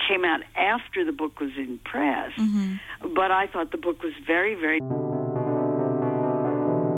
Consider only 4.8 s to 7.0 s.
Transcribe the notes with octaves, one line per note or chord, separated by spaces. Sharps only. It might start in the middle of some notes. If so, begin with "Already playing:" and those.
Already playing: C3
B2 D3
C3
B2
D3
C3
C3
B2
C3
B2 D3
C3 E3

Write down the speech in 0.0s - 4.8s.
came out after the book was in press, mm-hmm. but I thought the book was very, very